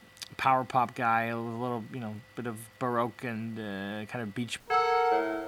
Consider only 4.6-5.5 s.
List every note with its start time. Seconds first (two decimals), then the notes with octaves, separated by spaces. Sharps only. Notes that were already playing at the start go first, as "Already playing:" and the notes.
4.70 A4 A#4 F#5 E6 G#6
5.11 A2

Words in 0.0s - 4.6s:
power pop guy, a little you know bit of baroque and uh, kind of Beach